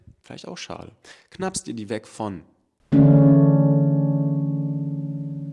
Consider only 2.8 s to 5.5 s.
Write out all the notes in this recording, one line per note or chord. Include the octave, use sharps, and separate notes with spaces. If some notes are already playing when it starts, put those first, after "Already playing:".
D3 E3 A3 C#4 D4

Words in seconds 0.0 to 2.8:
Vielleicht auch schade. Knappst ihr die weg von,